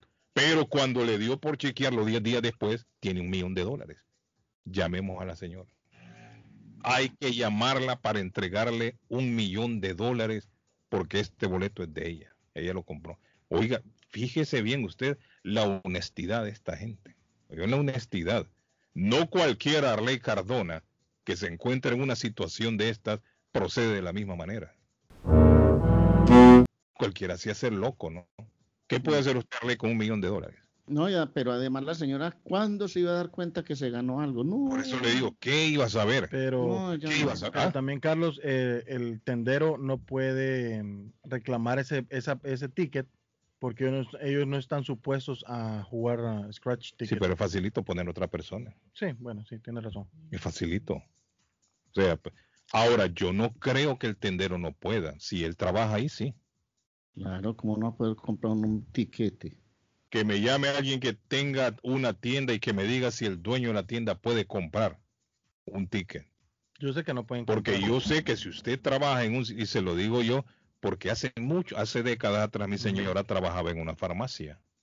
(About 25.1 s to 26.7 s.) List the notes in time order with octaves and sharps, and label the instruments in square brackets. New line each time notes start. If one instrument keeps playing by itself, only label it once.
[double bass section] D#2 A2 D3
B1 G#2 E3
[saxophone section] B2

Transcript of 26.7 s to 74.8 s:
Cualquiera se hace loco, ¿no? ¿Qué puede hacer usted con un millón de dólares? No, ya, pero además la señora, ¿cuándo se iba a dar cuenta que se ganó algo? No. Por eso le digo, ¿qué iba a saber? Pero, No, ya ¿Qué no. ibas a- pero ah? también, Carlos, eh, el tendero no puede mm, reclamar ese, esa- ese ticket porque ellos no, ellos no están supuestos a jugar a Scratch Ticket. Sí, pero es facilito poner otra persona. Sí, bueno, sí, tiene razón. Es facilito. O sea, ahora yo no creo que el tendero no pueda. Si él trabaja ahí, sí. Claro, como no poder comprar un tiquete. Que me llame alguien que tenga una tienda y que me diga si el dueño de la tienda puede comprar un ticket. Yo sé que no pueden Porque comprar. yo sé que si usted trabaja en un, y se lo digo yo, porque hace mucho, hace décadas atrás mi señora trabajaba en una farmacia.